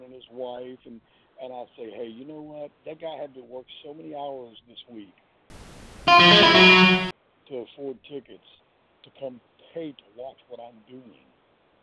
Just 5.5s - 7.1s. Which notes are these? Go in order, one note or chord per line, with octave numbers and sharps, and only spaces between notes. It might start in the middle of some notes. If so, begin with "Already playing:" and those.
F4
F3
G#3
E4
F#3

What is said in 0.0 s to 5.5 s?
and his wife and and I say, hey, you know what? That guy had to work so many hours this week